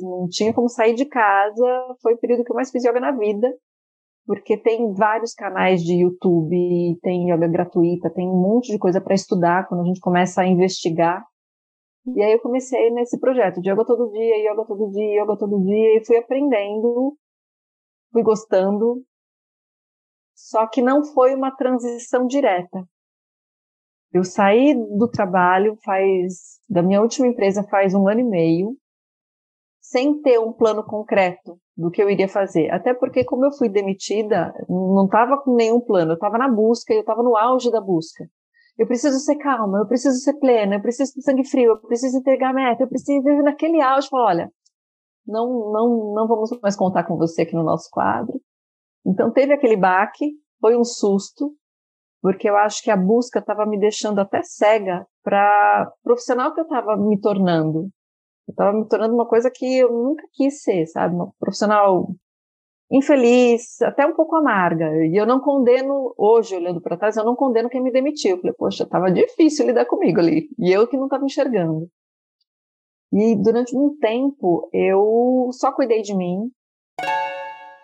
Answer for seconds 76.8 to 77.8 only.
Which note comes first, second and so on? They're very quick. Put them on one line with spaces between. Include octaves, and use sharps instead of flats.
F#5 C#5 A5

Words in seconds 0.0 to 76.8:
não tinha como sair de casa. Foi o período que eu mais fiz yoga na vida, porque tem vários canais de YouTube, tem yoga gratuita, tem um monte de coisa para estudar quando a gente começa a investigar. E aí eu comecei nesse projeto de yoga todo dia, yoga todo dia, yoga todo dia, e fui aprendendo, fui gostando. Só que não foi uma transição direta. Eu saí do trabalho faz, da minha última empresa faz um ano e meio, sem ter um plano concreto do que eu iria fazer. Até porque, como eu fui demitida, não estava com nenhum plano, eu estava na busca, eu estava no auge da busca. Eu preciso ser calma, eu preciso ser plena, eu preciso ter sangue frio, eu preciso entregar meta, eu preciso naquele auge. Falar, olha, não, não, não vamos mais contar com você aqui no nosso quadro. Então teve aquele baque, foi um susto, porque eu acho que a busca estava me deixando até cega para profissional que eu estava me tornando. Eu estava me tornando uma coisa que eu nunca quis ser, sabe? Uma profissional infeliz, até um pouco amarga. E eu não condeno, hoje, olhando para trás, eu não condeno quem me demitiu. Eu falei, poxa, estava difícil lidar comigo ali. E eu que não estava enxergando. E durante um tempo, eu só cuidei de mim.